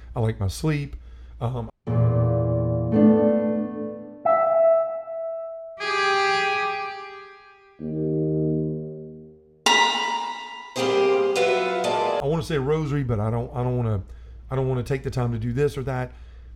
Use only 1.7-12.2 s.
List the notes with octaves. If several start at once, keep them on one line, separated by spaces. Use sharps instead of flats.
E2 A#2 A#3
A3 B3 D4
E5
G4 G#4
D#2
A#5 B5
G3 A#3 C4 G4 G#4 C5
F#3 F4 B4 E5 F#5
G#3 A#3 D5 G#5 A5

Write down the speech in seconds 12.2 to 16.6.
I want to say a rosary, but I don't. I don't want to. I don't want to take the time to do this or that.